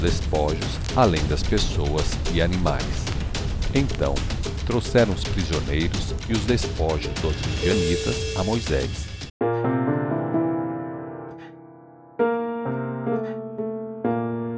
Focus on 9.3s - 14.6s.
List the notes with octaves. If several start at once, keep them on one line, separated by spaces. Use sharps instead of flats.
A#2 A#3
C3 C4
D3 D4
E3 E4
E3 E4
A#3 A#4
C3 C4
A#3
A3
A3
A#2 A#3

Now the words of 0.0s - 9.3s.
despojos, além das pessoas e animais. Então trouxeram os prisioneiros e os despojos dos midianitas a Moisés,